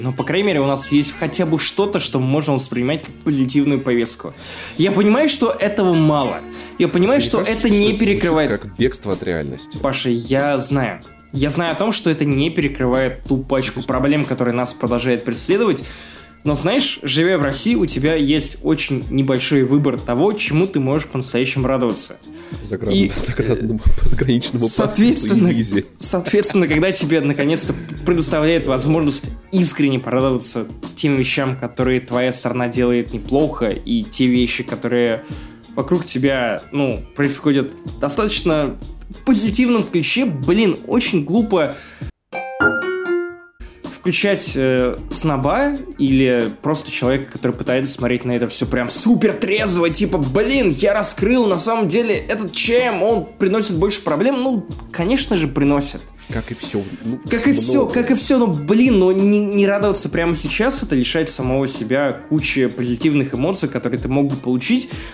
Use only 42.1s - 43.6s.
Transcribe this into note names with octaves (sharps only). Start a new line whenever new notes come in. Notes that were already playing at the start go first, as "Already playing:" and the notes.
C5 G5
F6
F#4
F4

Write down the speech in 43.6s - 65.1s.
включать э, сноба или просто человека, который пытается смотреть на это все прям супер трезво, типа, блин, я раскрыл, на самом деле этот чем, он приносит больше проблем, ну, конечно же, приносит. Как и все. Как и все, как и все, но блин, но не, не радоваться прямо сейчас, это лишает самого себя кучи позитивных эмоций, которые ты мог бы получить